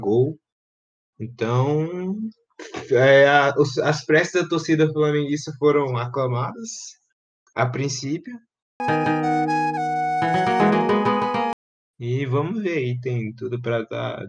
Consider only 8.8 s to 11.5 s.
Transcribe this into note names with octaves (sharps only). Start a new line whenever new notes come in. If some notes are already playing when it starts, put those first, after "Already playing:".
Already playing: B3 G#5
D#3
D#3
F#5
G#5
G#5
F#5
E3
F#3
F#3 A#3
E3 G#3
F#3 A#3 G#5
G#3 B3
G#3 B3
B3
A#3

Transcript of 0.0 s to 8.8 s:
gol. Então, é, a, os, as preces da torcida flamenguista foram aclamadas a princípio.